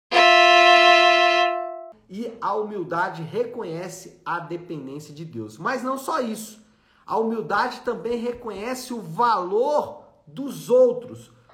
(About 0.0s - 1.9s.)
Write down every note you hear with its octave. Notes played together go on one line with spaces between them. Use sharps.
F4 E5